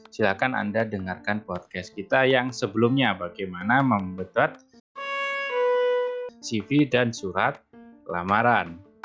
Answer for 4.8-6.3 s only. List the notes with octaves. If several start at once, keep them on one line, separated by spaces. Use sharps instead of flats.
C#5
B4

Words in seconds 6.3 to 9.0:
CV dan surat lamaran.